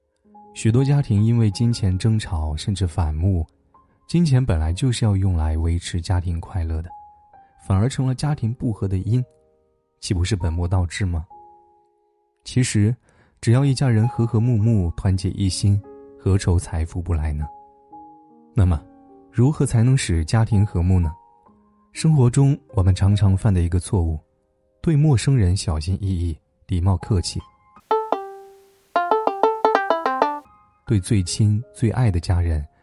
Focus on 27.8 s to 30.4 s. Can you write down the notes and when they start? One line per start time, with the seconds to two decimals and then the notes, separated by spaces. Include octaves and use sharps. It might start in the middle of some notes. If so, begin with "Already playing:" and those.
27.91 A4
28.12 G4
28.96 F4
29.11 A4
29.27 G4
29.43 A4
29.65 A4
29.75 G4
29.90 E4
30.06 C4
30.22 D4